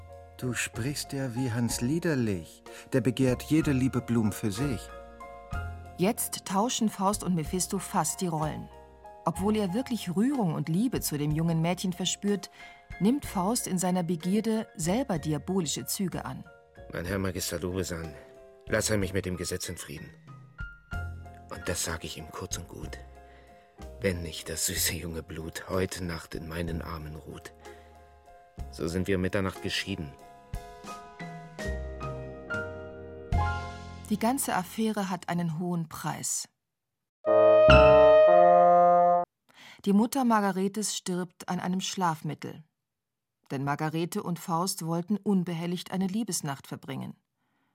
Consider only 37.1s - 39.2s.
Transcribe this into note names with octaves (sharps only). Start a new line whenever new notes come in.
A2 D#5
C2 D3 E6 E7
F3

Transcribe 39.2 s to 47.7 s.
Die Mutter Margaretes stirbt an einem Schlafmittel. Denn Margarete und Faust wollten unbehelligt eine Liebesnacht verbringen.